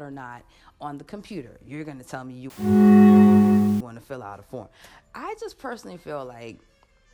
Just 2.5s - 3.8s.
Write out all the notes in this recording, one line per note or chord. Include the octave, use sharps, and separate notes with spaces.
G#2 F#4